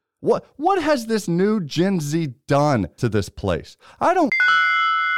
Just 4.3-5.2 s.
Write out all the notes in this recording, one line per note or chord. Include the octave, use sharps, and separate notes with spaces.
C7
F#6
E6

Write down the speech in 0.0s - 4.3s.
What what has this new Gen Z done to this place? I don't